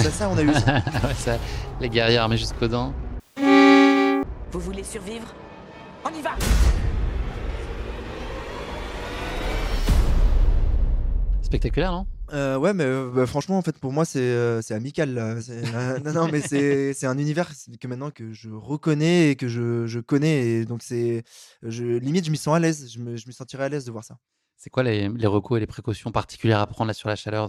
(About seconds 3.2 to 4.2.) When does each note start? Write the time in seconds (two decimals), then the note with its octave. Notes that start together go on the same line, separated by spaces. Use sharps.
3.41 C#4 G4